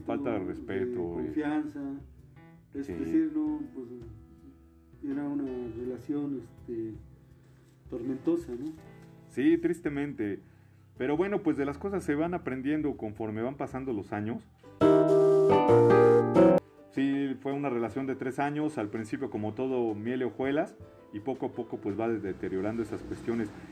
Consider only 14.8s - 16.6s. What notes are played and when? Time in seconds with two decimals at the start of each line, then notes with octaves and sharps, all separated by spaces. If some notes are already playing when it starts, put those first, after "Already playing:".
14.81 D#3 E4 G4
15.08 G4
15.49 B3 D4 D5
15.69 A#2 A#4
15.90 G4 G#4
16.35 E3 F#3 C4 E4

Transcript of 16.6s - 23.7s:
Sí, fue una relación de tres años, al principio como todo miel y hojuelas, y poco a poco pues va deteriorando esas cuestiones.